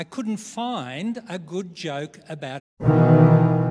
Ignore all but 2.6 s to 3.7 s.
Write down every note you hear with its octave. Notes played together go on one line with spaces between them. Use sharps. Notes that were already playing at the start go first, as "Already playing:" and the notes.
B2 D#3 E3